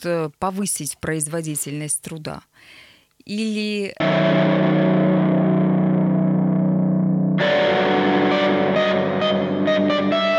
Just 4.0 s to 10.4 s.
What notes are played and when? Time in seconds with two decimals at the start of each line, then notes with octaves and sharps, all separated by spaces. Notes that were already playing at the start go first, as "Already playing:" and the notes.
Already playing: F#2 D#3 E5
7.40 G2 D3 F#3 D5
8.31 D5
8.76 D#5
9.21 D#5
9.67 D#5
9.90 D5
10.12 E5